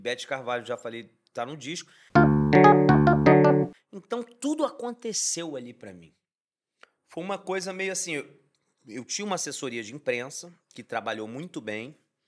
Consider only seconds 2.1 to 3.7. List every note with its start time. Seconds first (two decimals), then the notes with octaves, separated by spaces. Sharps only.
2.15 D2 F4
2.53 D3 F#3
2.64 G#4
2.89 D2 F#4
3.07 F4
3.26 D3 F#3 D#4
3.44 D4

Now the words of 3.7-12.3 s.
Então tudo aconteceu ali para mim. Foi uma coisa meio assim. Eu, eu tinha uma assessoria de imprensa que trabalhou muito bem